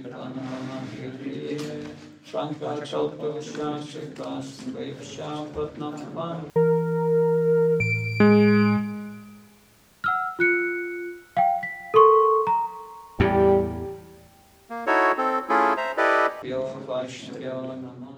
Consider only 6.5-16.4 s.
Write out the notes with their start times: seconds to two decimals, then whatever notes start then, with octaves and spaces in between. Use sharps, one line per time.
6.56 E3 A#4
7.80 A2 D7
8.20 G#3
10.04 F#5 E6 F6
10.39 F4 F#6 C#7
11.37 F5 G5
11.63 B6
11.94 A4 A#4 C6 C#6
12.47 A#5
13.20 E2 A2 G3 G4
14.70 A#3
14.87 D#4 E4 F#4 A4 C#5
15.18 C4 A4
15.49 A3 C#4 E4 F4 G#4 A4
15.77 C5 E5 A#5
15.97 E4 G4 A4 B4 D5 D#5